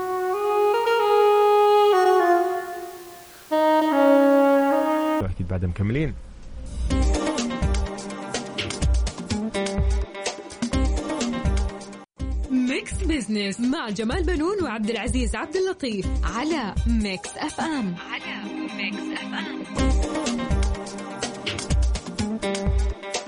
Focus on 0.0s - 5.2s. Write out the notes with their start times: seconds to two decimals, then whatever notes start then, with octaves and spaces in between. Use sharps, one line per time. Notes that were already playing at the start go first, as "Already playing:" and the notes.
Already playing: F#4
0.34 G#4
0.74 A#4
0.86 A#4
1.00 G#4
1.93 F#4
2.05 F#4
2.20 F4
3.52 D#4
3.81 D#4
3.92 C#4
4.72 D#4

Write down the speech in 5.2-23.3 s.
وأكيد بعدها مكملين. Mix Business مع جمال بنون وعبد العزيز عبد اللطيف على Mix FM. على Mix FM.